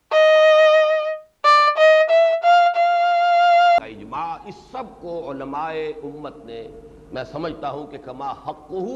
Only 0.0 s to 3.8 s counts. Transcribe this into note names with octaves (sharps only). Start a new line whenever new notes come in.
D#5
D5
D#5
E5
F5
F5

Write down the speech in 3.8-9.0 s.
کا اجماع، اس سب کو علماء امت نے میں سمجھتا ہوں کہ کما حق